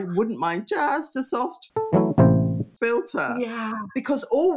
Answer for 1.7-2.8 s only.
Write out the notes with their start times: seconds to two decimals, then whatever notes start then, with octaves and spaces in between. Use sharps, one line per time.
1.76 A4
1.93 E3 F#3 A3 E4
2.18 A1 C3 A#3 E4 C5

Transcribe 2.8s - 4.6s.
filter. Yeah. Because all